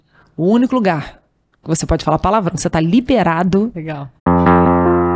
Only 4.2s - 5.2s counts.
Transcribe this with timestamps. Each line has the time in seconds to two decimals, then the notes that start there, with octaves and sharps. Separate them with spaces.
4.26 F2
4.46 F2
4.66 F2
4.86 F4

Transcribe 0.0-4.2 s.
o único lugar que você pode falar palavrão, que você tá liberado Legal.